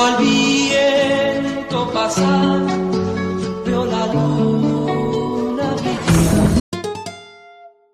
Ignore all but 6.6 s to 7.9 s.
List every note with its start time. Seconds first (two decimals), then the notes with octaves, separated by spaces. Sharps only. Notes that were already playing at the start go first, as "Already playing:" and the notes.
6.73 F4
6.84 G#4
6.95 A5
7.06 F5